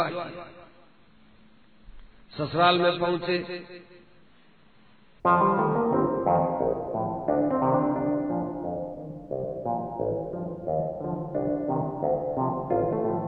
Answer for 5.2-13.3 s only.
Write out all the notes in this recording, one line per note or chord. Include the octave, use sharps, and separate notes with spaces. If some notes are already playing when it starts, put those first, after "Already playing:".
F2 F3
G3
D#3 A3
A#3
G1 C4
F2 D#3
A#1
A2 F3
D2 D4
C4
C3 D#3
D4
C2 D4
A#2 F3
F2
D#3
C2
A#2 F3
A1
G2 F3
D#2
D3 F3
C2 D4
C3 D#3
D2
C3 F3
A1 F4
A3
A2 F3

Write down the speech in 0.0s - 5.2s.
आए। ससुराल में पहुँचे।